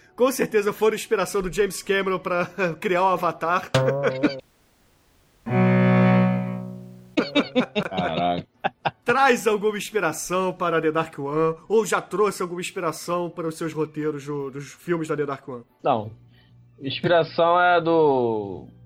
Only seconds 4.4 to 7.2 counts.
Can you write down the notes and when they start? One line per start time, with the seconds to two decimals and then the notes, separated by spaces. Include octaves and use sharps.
5.48 B2 F#3